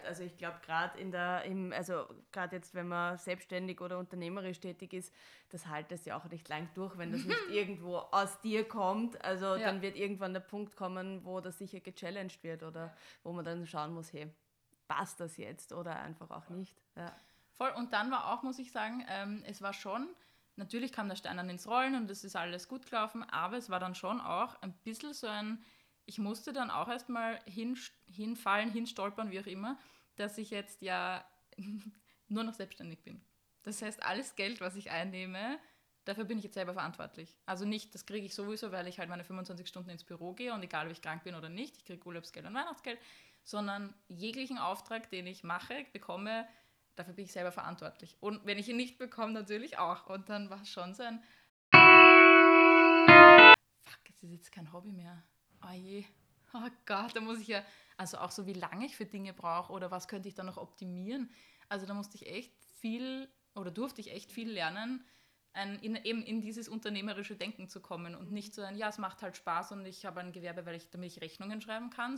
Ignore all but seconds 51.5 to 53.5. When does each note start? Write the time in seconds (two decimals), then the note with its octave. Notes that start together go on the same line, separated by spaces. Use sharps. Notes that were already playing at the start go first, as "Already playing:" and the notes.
51.74 E4 F#4
53.08 D#4 F4
53.38 A4 B4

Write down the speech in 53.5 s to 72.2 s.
fuck, es ist jetzt kein Hobby mehr. Oh je, oh Gott, da muss ich ja, also auch so, wie lange ich für Dinge brauche oder was könnte ich da noch optimieren. Also da musste ich echt viel oder durfte ich echt viel lernen, ein, in, eben in dieses unternehmerische Denken zu kommen und nicht so ein, ja, es macht halt Spaß und ich habe ein Gewerbe, weil ich, damit ich Rechnungen schreiben kann,